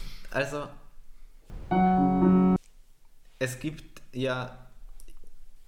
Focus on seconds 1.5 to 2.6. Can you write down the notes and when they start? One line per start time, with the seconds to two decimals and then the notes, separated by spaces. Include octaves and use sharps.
1.71 F#3 F#5
1.97 C#3
2.21 F#3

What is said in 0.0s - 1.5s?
also,